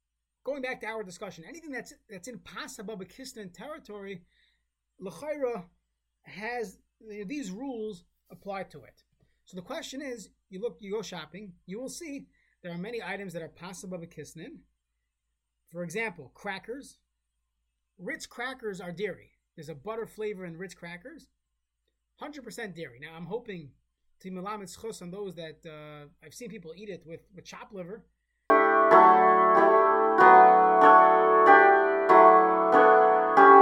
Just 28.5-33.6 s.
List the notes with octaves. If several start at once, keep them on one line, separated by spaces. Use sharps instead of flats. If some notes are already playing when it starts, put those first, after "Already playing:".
Already playing: A3 D4 E4 G4
F#3 A3 E4 A4
A3 E4 G4
F#3 B3 F#4
D4 A4 C#5
D4 G4 D5
F#3 A3 E4
B3 D4 A4 C#5
G3 C#4 G4